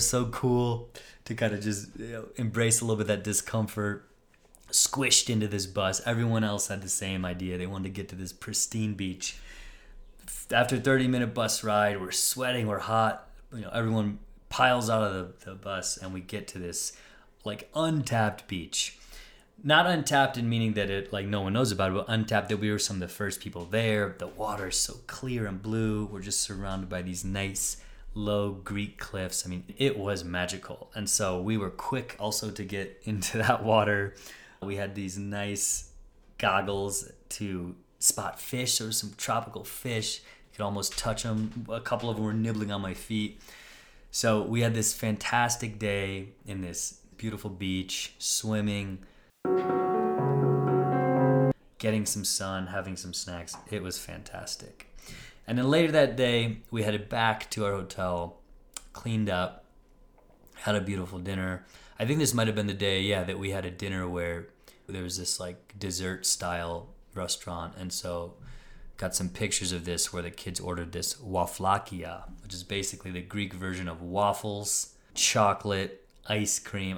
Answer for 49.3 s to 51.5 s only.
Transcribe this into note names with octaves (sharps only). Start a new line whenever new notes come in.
F#3
F#3
A3
C#3
F#3
F#3
C4
C#3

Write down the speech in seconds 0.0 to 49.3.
So cool to kind of just you know, embrace a little bit that discomfort. Squished into this bus. Everyone else had the same idea. They wanted to get to this pristine beach. After 30 minute bus ride, we're sweating, we're hot. You know, everyone piles out of the, the bus, and we get to this like untapped beach not untapped in meaning that it like no one knows about it, but untapped that we were some of the first people there. The water is so clear and blue. We're just surrounded by these nice low Greek cliffs. I mean, it was magical. And so we were quick also to get into that water. We had these nice goggles to spot fish. There was some tropical fish. You could almost touch them. A couple of them were nibbling on my feet. So we had this fantastic day in this beautiful beach, swimming